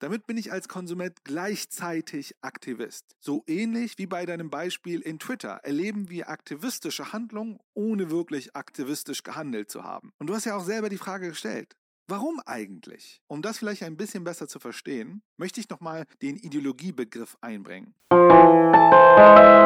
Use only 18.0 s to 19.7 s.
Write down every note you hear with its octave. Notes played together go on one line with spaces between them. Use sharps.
F3
E3
A5
C5
G#3
E5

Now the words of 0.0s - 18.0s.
Damit bin ich als Konsument gleichzeitig Aktivist. So ähnlich wie bei deinem Beispiel in Twitter erleben wir aktivistische Handlungen, ohne wirklich aktivistisch gehandelt zu haben. Und du hast ja auch selber die Frage gestellt. Warum eigentlich? Um das vielleicht ein bisschen besser zu verstehen, möchte ich nochmal den Ideologiebegriff einbringen.